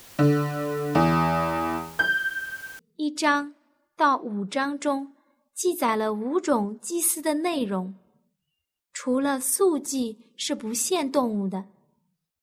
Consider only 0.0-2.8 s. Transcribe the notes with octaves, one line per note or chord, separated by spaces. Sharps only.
D3
E2
G6